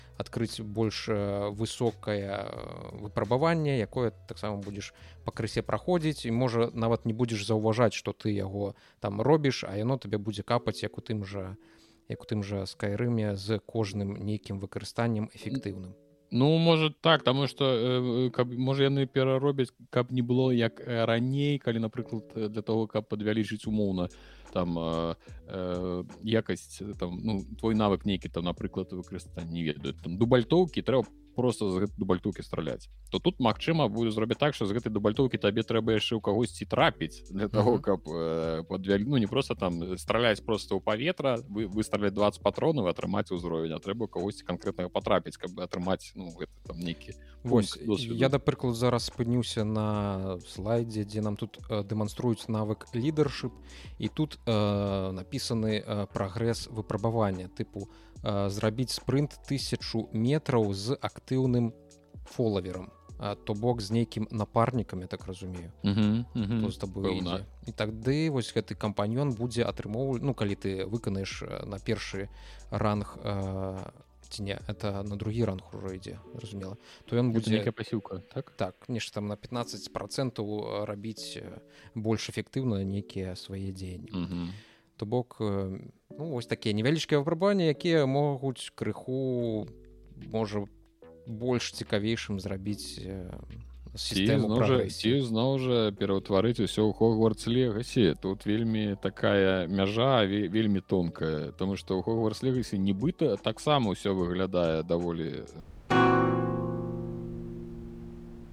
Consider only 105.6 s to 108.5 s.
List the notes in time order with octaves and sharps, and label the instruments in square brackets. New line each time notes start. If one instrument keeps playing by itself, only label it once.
[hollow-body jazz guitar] A#2 E3 C4 F#4